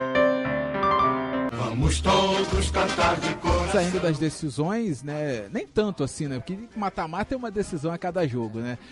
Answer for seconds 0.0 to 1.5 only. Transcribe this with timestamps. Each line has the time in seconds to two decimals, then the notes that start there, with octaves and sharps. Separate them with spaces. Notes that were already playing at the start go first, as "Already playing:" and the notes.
Already playing: C3 C5
0.15 C4 D5
0.45 D2
0.74 G3
0.83 D6
0.91 C6
0.99 C3 D6
1.33 C4